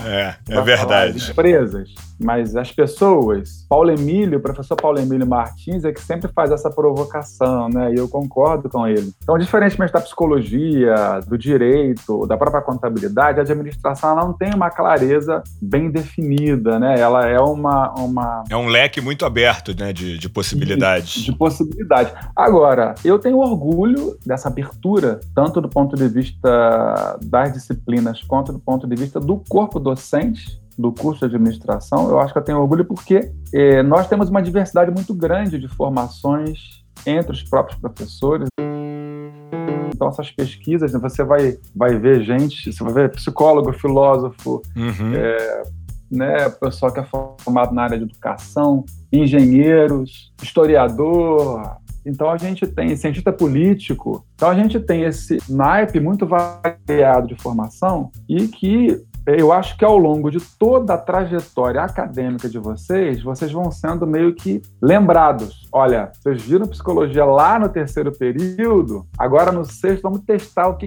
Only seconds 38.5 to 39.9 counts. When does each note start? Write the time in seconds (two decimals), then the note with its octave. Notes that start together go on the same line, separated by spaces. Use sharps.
38.58 D3
39.52 E3
39.68 D3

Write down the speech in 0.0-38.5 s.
É, é verdade. Empresas, mas as pessoas. Paulo Emílio, o professor Paulo Emílio Martins, é que sempre faz essa provocação, né? E eu concordo com ele. Então, diferentemente da psicologia, do direito, da própria contabilidade, a administração não tem uma clareza bem definida, né? Ela é uma. uma... É um leque muito aberto, né? De, de possibilidades. De, de possibilidades. Agora, eu tenho orgulho dessa abertura, tanto do ponto de vista das disciplinas quanto do ponto de vista do corpo docente do curso de administração, eu acho que eu tenho orgulho porque eh, nós temos uma diversidade muito grande de formações entre os próprios professores.